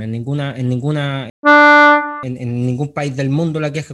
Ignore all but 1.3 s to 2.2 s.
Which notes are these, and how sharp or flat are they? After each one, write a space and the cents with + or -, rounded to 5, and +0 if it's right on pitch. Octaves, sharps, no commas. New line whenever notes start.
D4 +5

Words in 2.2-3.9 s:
en, ningún país del mundo la queja